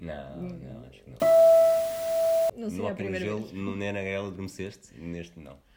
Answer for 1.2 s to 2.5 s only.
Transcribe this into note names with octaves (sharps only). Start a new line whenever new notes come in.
E5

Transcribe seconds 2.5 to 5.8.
Não no seria a no primeira gelo, vez. no NHL adormeceste, neste não.